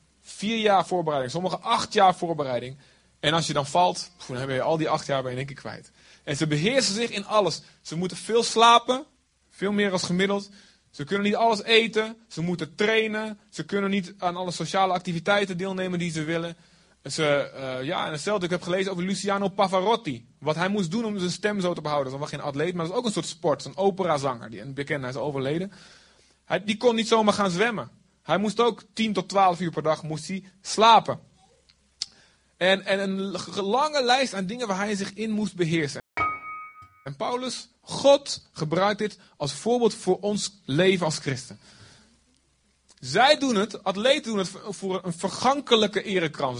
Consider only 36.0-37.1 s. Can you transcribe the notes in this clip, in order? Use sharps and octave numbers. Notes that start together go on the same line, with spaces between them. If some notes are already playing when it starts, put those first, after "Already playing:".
D#6 C#7